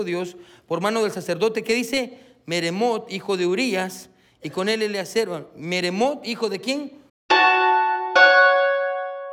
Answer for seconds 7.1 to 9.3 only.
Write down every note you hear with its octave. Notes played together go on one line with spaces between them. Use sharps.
F#4 A5
C#5 F#5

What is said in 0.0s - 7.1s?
Dios por mano del sacerdote que dice Meremot, hijo de Urías, y con él Eleazar, Meremot, hijo de quién?